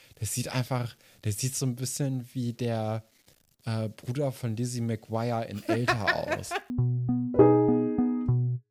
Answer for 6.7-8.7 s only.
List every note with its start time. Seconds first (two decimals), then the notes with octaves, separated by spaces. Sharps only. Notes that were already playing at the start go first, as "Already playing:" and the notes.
Already playing: B3
6.78 B2
7.09 B3
7.34 B4
7.38 B2 D#4 G#4
7.68 B3
7.98 B3
8.28 B2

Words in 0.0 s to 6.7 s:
der sieht einfach, der sieht so ein bisschen wie der äh, Bruder von Lizzie McGuire in älter aus.